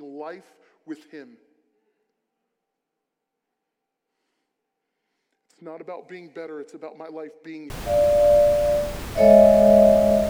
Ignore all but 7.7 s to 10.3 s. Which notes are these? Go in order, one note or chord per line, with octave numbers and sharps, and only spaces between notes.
D5 F5
G#3 A4 C#5 D#5 E5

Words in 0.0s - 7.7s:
life with Him. It's not about being better, it's about my life being